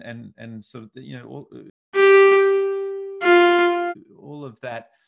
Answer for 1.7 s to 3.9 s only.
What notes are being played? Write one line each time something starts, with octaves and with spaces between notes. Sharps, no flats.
G4
F4